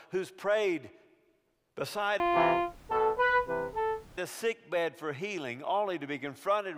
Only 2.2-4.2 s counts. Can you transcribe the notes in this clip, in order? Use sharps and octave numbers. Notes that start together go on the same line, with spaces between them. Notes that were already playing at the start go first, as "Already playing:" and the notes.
Already playing: F4
C3 E3
B2 A4
B4
C3 E3 B4
A4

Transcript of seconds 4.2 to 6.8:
a sick bed for healing only to be confronted